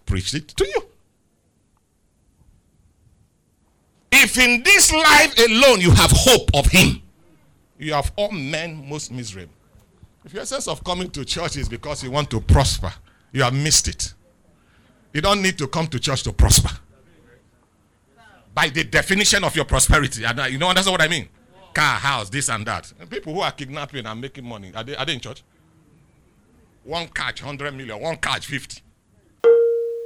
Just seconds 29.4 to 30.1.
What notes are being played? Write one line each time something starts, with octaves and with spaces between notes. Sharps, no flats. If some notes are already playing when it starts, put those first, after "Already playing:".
A#4